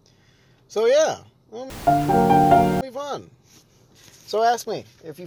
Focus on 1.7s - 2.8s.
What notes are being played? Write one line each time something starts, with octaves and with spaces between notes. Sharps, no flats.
D3 F5
F#3 A#3 G5
D3 G5
F#3 A#3 F5